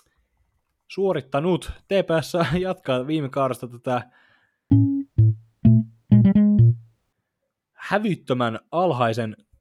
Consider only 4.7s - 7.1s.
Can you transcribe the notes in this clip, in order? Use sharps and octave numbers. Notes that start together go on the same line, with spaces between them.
A2 C#4
A2
A#2 A3
A#2 G#3
G3
G#3
A#2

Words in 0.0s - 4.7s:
suorittanut. TPS jatkaa viime kaudesta tätä